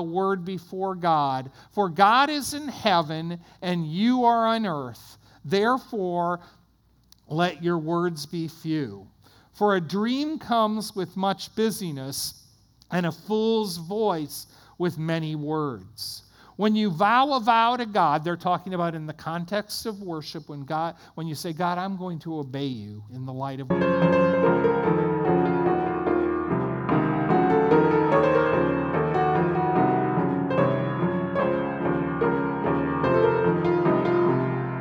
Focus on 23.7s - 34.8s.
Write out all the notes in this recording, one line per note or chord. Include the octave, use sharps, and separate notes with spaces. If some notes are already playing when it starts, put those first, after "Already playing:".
Already playing: F#2 C#3 F3 C#5
C5
F#2 F3 C5
C5
C5
C#2 C#3 F3 A#4
A#4
F2 D#3 A4
F2 C#3 F3 F#4
F4
D#2 D#3 F#4
F4
D#2 D#3 F4
C2 C3 F3
C#2 C3 D#3
C#2 C#3 F3 F#4
A4
F2 D#3 A#4
A4
D#2 D#3 C#5
C5
A#4
C5
D#2 C#3 F3
D#2 D#3 A4
F#4
F2 D#3 F4
F#4
C2 C3 D#3 F#4
F#2 C#3 F3
C5
C2 C3 D#3 C#5
F#2 F3
C#5
C#2 C#3 F3 C5
D#2 C#3 F3
C#2 C#3 F3 A#4
D#2 C#3 F3
F2 C3 F3 C5
A4
A#4
F2 D#3
F4
C2 C3 F3 D#4
F4
C#2 C3 F3